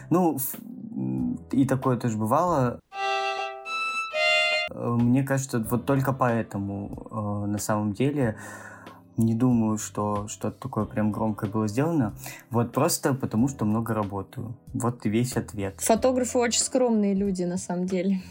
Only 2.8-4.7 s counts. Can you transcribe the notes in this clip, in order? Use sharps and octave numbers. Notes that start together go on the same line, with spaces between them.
G4 E5
E6
D#5 F5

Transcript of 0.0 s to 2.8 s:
Ну, и такое тоже бывало.